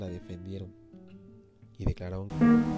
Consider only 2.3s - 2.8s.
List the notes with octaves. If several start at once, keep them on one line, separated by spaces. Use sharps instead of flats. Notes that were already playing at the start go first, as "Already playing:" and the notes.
Already playing: D#3 G3 B3
A#3 A#4